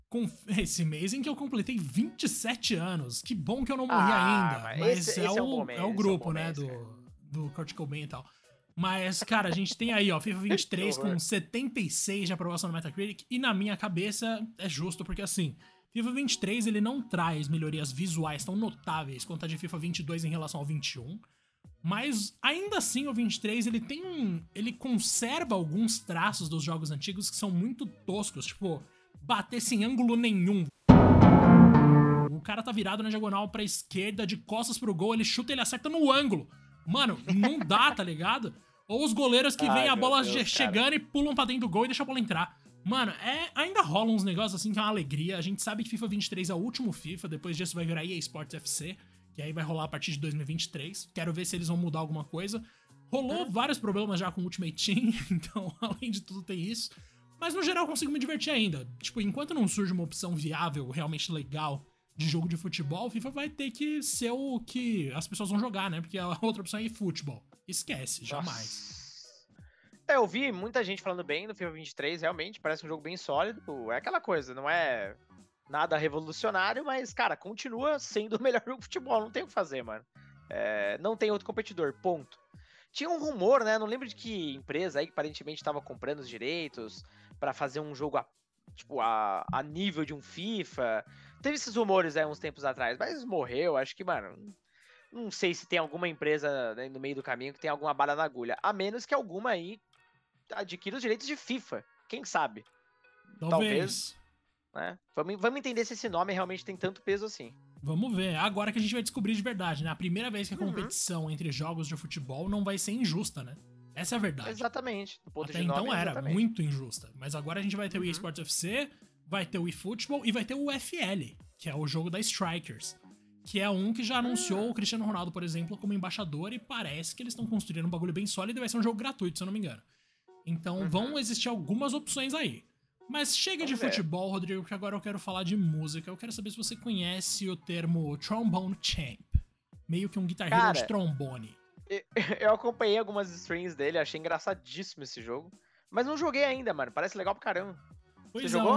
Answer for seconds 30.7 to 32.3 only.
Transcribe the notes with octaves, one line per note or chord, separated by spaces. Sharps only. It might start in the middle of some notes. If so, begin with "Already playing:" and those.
F#1 F#2 B2 B3
C2 F2 C#3 A3
F3 A#3
D3